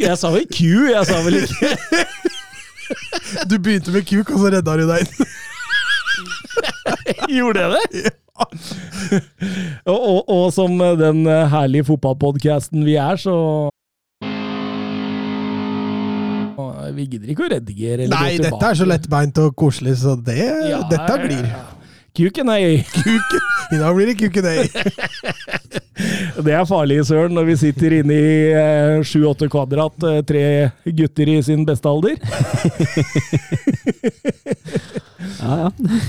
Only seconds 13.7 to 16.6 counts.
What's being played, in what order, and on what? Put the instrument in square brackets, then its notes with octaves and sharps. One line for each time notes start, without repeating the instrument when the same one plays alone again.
[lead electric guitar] G#3 C4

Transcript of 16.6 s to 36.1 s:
vi gidder ikke å redigere. eller Nei, dette er så lettbeint og koselig, så det, Ja, dette glir. Kuken Kuken. I dag blir det Kukenaid. Det er farlig, Søren, når vi sitter inne i sju-åtte kvadrat, eh, tre gutter i sin beste alder. Ja, ja.